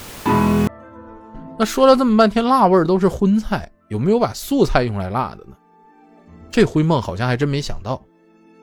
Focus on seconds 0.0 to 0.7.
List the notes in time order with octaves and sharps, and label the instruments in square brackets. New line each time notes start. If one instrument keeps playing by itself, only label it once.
[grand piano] E2 B2 G#3 A5 B5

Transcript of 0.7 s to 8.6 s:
那说了这么半天，辣味儿都是荤菜，有没有把素菜用来辣的呢？这灰梦好像还真没想到。